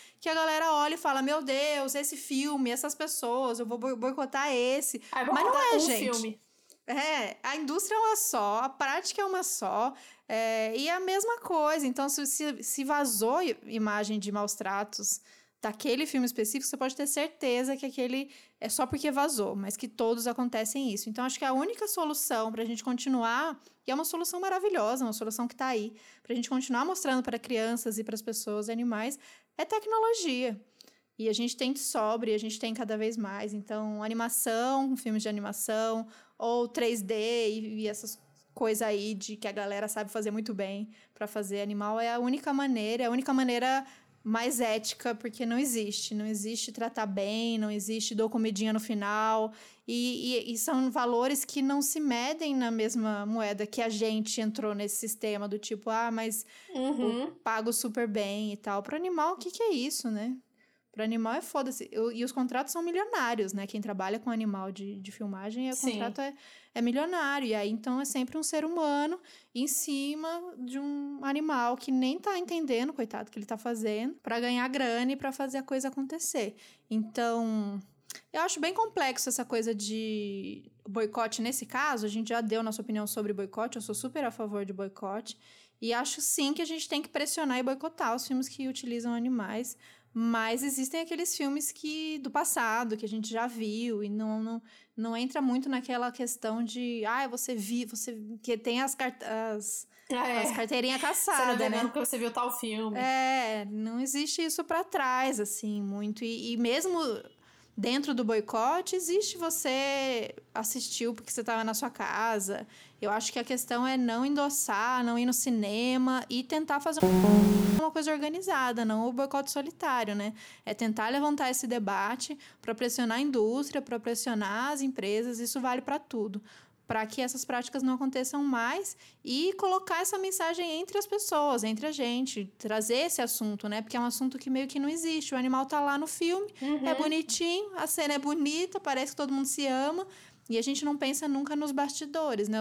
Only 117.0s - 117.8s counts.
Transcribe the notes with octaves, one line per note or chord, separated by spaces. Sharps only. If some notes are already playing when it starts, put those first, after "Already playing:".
F#3
G#3